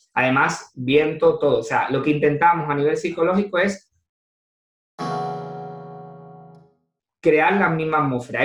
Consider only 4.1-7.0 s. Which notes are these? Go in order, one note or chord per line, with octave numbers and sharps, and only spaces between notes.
E2 C#3 F#3 A#3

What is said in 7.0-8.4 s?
crear la misma atmósfera.